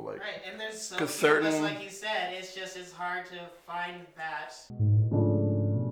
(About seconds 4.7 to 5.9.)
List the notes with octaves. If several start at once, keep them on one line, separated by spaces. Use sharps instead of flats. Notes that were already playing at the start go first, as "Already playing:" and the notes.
Already playing: B2 G#3
G#2
A2
G#2 C#3 F3 A3 D4
B2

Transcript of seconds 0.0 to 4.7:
Like, Right, and there's some 'Cause certain... certain- like you said, it's just it's hard to find that